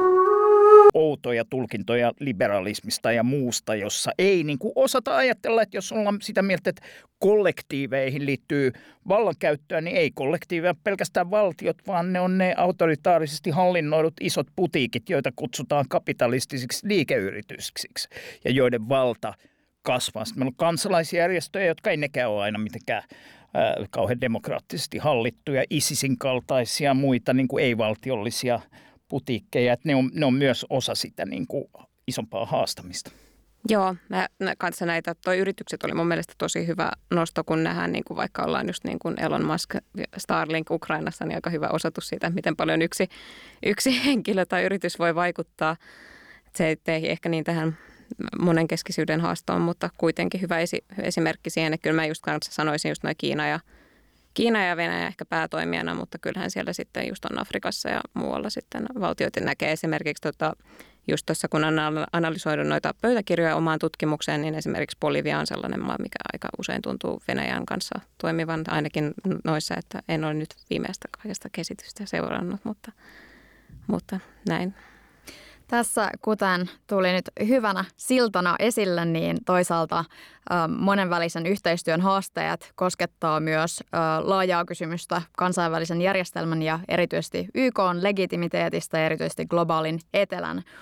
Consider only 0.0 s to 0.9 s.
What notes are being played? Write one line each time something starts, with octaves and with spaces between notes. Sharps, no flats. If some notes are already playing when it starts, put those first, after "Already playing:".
Already playing: F#4
G#4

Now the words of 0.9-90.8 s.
outoja tulkintoja liberalismista ja muusta, jossa ei niin kuin osata ajatella, että jos ollaan sitä mieltä, että kollektiiveihin liittyy vallankäyttöä, niin ei kollektiiveja pelkästään valtiot, vaan ne on ne autoritaarisesti hallinnoidut isot putiikit, joita kutsutaan kapitalistisiksi liikeyrityksiksi ja joiden valta kasvaa. Sitten meillä on kansalaisjärjestöjä, jotka ei nekään ole aina mitenkään kauhean demokraattisesti hallittuja, ISISin kaltaisia muita niin kuin ei-valtiollisia putiikkeja. Että ne, on, ne on myös osa sitä niin kuin isompaa haastamista. Joo, mä, kanssa näitä, toi yritykset oli mun mielestä tosi hyvä nosto, kun nähdään niin kuin vaikka ollaan just niin kuin Elon Musk, Starlink Ukrainassa, niin aika hyvä osoitus siitä, miten paljon yksi, yksi henkilö tai yritys voi vaikuttaa. Se ei ehkä niin tähän monenkeskisyyden haastoon, mutta kuitenkin hyvä esi- esimerkki siihen, että kyllä mä just kanssa sanoisin just noin Kiina ja, Kiina ja Venäjä ehkä päätoimijana, mutta kyllähän siellä sitten just on Afrikassa ja muualla sitten valtioita näkee esimerkiksi tota, just tuossa kun on analysoinut noita pöytäkirjoja omaan tutkimukseen, niin esimerkiksi Bolivia on sellainen maa, mikä aika usein tuntuu Venäjän kanssa toimivan, ainakin noissa, että en ole nyt viimeistä kaikesta käsitystä seurannut, mutta, mutta näin. Tässä, kuten tuli nyt hyvänä siltana esille, niin toisaalta monenvälisen yhteistyön haasteet koskettaa myös laajaa kysymystä kansainvälisen järjestelmän ja erityisesti YK on legitimiteetistä ja erityisesti globaalin etelän